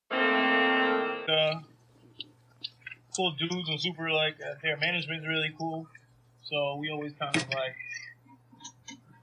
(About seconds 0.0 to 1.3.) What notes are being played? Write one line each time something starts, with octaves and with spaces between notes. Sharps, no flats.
A2 D#3 F3 A3 A#3 C4